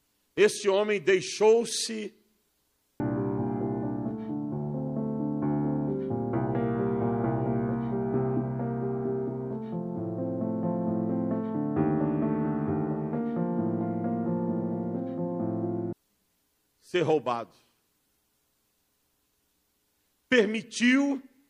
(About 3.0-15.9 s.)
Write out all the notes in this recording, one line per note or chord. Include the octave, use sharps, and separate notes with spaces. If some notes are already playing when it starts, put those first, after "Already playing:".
Already playing: C2 A#2 G3 D4
G3
A#2
C2
D4
A3
D3
D2
C4
A3
D3
D2
C4
G3
A#2
C2
A#3
G3
A#2
C2
A#3
A#3
G3
C3
C3
A#3
G3
C3
C3
A3
F3
A2
C4
A3
F3
A2
C4
A3
D3
D#2
D4
A3
D3
D#2
D4
A#3
F3
A2
F4
A#3
F3
A2
F4
C4
F3
A2
F4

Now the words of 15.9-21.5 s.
ser roubado. Permitiu